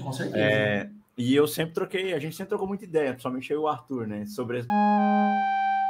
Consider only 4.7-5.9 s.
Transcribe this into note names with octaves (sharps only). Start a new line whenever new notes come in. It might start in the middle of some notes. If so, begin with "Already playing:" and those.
Already playing: G#3 G#5
G5